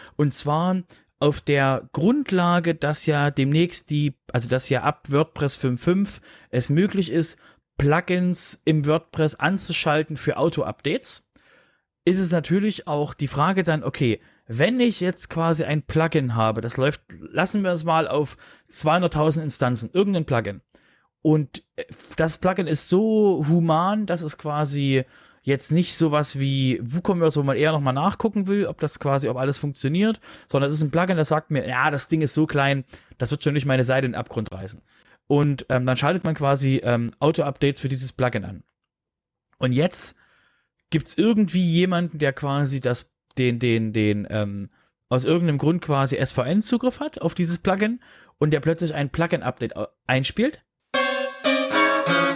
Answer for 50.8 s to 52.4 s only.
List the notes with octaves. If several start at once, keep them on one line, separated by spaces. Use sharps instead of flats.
B3 C5 C#5
C4 D5 D#5
G#2 D#4 C#5
E3 F3 C#4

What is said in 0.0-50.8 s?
und zwar auf der Grundlage, dass ja demnächst die, also dass ja ab WordPress 5.5 es möglich ist, Plugins im WordPress anzuschalten für Auto-Updates, ist es natürlich auch die Frage dann, okay, wenn ich jetzt quasi ein Plugin habe, das läuft, lassen wir es mal auf 200.000 Instanzen, irgendein Plugin. Und äh, das Plugin ist so human, dass es quasi jetzt nicht sowas wie WooCommerce, wo man eher nochmal nachgucken will, ob das quasi, ob alles funktioniert, sondern es ist ein Plugin, das sagt mir, ja, das Ding ist so klein, das wird schon nicht meine Seite in den Abgrund reißen. Und ähm, dann schaltet man quasi ähm, Auto-Updates für dieses Plugin an. Und jetzt gibt's irgendwie jemanden, der quasi das, den, den, den, ähm, aus irgendeinem Grund quasi SVN-Zugriff hat auf dieses Plugin und der plötzlich ein Plugin-Update einspielt,